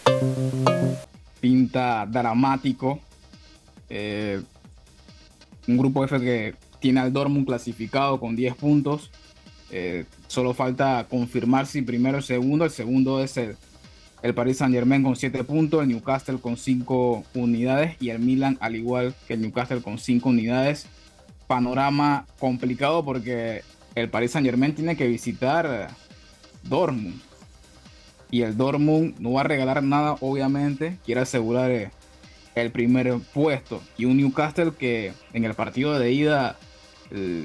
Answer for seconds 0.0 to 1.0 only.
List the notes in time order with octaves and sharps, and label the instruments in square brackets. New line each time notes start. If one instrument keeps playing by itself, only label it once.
[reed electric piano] C3 [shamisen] C5 D5
[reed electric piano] C3
C3
C3
[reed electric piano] F3 [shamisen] C#5 D#5
[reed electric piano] C3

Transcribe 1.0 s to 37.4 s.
pinta dramático. Eh, un grupo F que tiene al Dortmund clasificado con 10 puntos eh, solo falta confirmar si primero o segundo. El segundo es el, el Paris Saint Germain con 7 puntos, el Newcastle con 5 unidades y el Milan al igual que el Newcastle con 5 unidades. Panorama complicado porque el Paris Saint Germain tiene que visitar Dortmund. Y el Dortmund no va a regalar nada, obviamente. Quiere asegurar eh, el primer puesto. Y un Newcastle que en el partido de ida